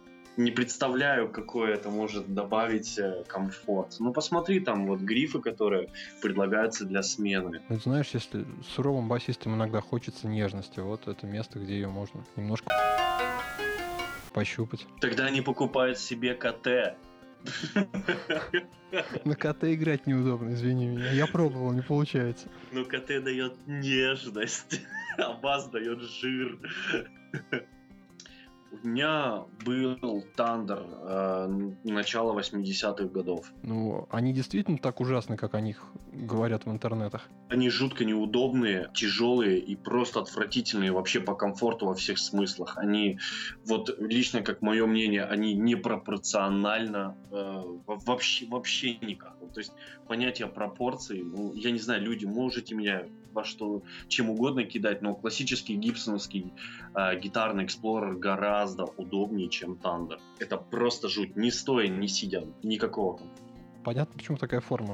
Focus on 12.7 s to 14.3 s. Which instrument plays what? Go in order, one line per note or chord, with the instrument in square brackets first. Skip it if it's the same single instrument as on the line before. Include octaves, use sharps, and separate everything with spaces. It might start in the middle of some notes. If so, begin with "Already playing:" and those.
Already playing: [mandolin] D#5 F#5
G#4
F4
B3
C#4
G#4
F4
C#4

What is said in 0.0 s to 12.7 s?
не представляю, какой это может добавить э, комфорт. Ну, посмотри, там вот грифы, которые предлагаются для смены. Ну, знаешь, если суровым басистам иногда хочется нежности, вот это место, где ее можно немножко